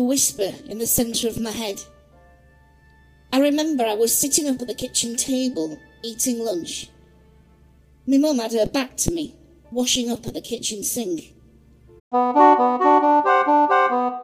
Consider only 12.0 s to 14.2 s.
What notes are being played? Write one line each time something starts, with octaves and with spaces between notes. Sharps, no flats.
B3
D4 F#4
B3
D4 F#4
D4
G4 C5 F#5
D4
G4 C5 F#5
B3